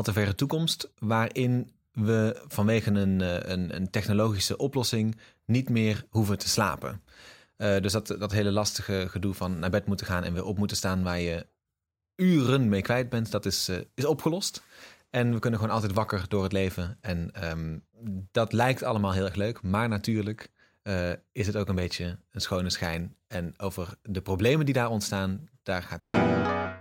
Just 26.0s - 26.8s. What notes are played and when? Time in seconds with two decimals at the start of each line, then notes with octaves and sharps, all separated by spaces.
26.14 F#2 A#2 E3 G3 B3
26.45 G#4 D5